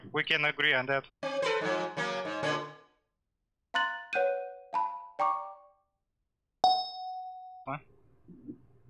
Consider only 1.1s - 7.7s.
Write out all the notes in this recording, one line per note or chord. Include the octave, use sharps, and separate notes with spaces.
C4
A4 B4 C5
G#2 F3
C#3 F#3 A#3
G#2
A#2 D3 C#4
F5 A#5 C6 F#6 A6 F#7
B4 C#5 F#5 F#6 G6 D#7
F5 A5 B5
D5 G5 A#5 C#6 D6
F#5